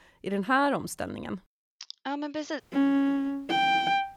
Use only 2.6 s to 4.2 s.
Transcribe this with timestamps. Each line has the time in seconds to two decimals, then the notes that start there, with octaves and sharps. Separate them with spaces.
2.72 C#4
3.49 G5